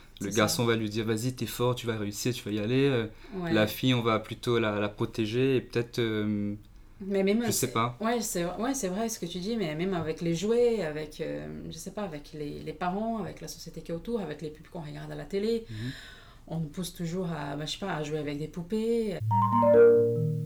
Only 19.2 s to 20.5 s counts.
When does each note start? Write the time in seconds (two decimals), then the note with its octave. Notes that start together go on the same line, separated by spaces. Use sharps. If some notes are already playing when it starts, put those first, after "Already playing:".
Already playing: A2
19.31 G3 A#5
19.42 C6
19.52 A#3 A#5
19.62 D5
19.73 D4 A#4
19.95 A#2
20.16 D#3